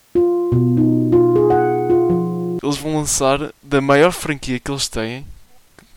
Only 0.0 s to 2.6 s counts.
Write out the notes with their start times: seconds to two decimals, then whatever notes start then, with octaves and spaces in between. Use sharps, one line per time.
0.15 F4
0.52 B2
0.77 D#4
1.12 F4
1.36 G#4
1.50 F#5
1.90 F4
2.10 F3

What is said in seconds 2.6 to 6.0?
Eles vão lançar da maior franquia que eles têm.